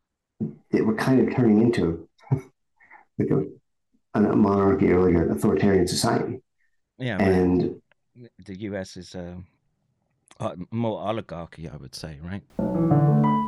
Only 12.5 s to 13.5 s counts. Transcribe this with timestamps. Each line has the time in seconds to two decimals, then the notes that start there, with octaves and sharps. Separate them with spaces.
12.59 B1
12.74 E3
12.91 D3
13.08 A3
13.24 B5